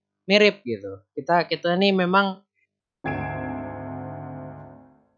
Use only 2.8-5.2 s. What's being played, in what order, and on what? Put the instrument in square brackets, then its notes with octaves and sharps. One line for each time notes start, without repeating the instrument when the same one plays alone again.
[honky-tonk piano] G#1 D2 G#6 C7 D7 E7